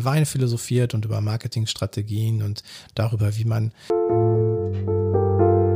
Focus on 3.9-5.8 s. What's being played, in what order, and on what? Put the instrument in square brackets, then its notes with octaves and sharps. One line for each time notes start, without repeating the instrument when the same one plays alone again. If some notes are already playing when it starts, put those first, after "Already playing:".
Already playing: [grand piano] F4 A4
[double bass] A2 [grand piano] F4 A4
[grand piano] F4 A4
[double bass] G2
[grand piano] F4 A4
G4 A#4
F4 A4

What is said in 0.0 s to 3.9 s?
Wein philosophiert und über Marketingstrategien und darüber, wie man